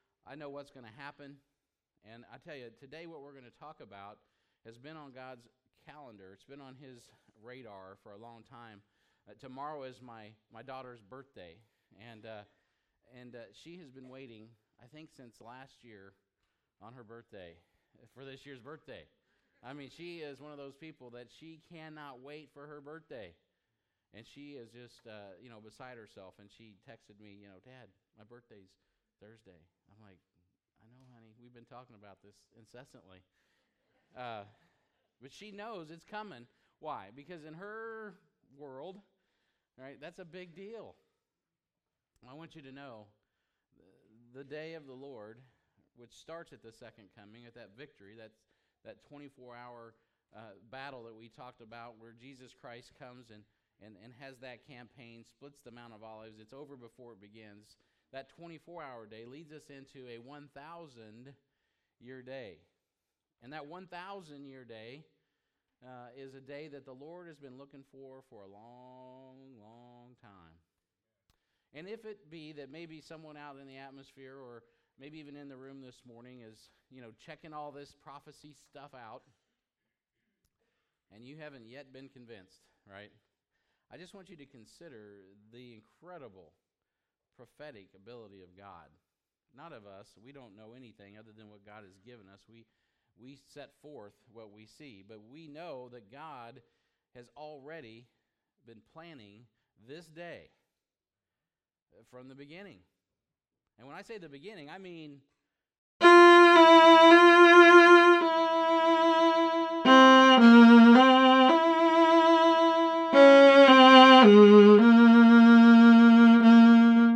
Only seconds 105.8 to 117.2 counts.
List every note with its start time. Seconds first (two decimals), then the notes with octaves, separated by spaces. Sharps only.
106.02 F4
106.56 E4
107.11 F4
108.21 E4
109.86 C4
110.40 A#3
110.95 C4
111.49 E4
113.14 C#4
113.69 C4
114.24 G#3
114.78 A#3
116.43 A#3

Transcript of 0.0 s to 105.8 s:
I know what's going to happen, and I tell you today what we're going to talk about has been on God's calendar. It's been on His radar for a long time. Uh, tomorrow is my my daughter's birthday, and uh, and uh, she has been waiting I think since last year on her birthday, for this year's birthday. I mean, she is one of those people that she cannot wait for her birthday. And she is just, uh, you know, beside herself. And she texted me, you know, Dad, my birthday's Thursday. I'm like, I know, honey. We've been talking about this incessantly. Uh, but she knows it's coming. Why? Because in her world, right, that's a big deal. I want you to know the day of the Lord, which starts at the second coming, at that victory, that's that 24 hour uh, battle that we talked about where Jesus Christ comes and, and, and has that campaign, splits the Mount of Olives. It's over before it begins. That 24 hour day leads us into a 1,000 year day. And that 1,000 year day uh, is a day that the Lord has been looking for for a long, long time. And if it be that maybe someone out in the atmosphere or maybe even in the room this morning is, you know, checking all this prophecy stuff out and you haven't yet been convinced, right? I just want you to consider the incredible prophetic ability of God. Not of us. We don't know anything other than what God has given us. We we set forth what we see, but we know that God has already been planning this day from the beginning. And when I say the beginning, I mean